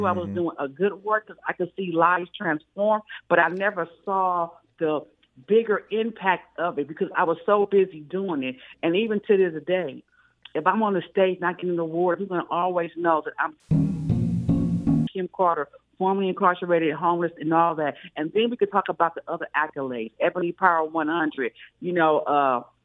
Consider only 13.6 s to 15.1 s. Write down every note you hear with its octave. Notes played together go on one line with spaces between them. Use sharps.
D#3 G3 A#3 C#4
A#2 F3 A#3
A#2 F3 A#3 C#4
D#3 A#3 C#4